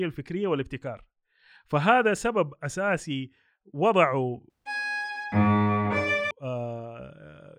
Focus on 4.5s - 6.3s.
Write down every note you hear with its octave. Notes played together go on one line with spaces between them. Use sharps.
G#5
G#2
D5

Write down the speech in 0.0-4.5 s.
الفكرية والابتكار. فهذا سبب أساسي وضعوا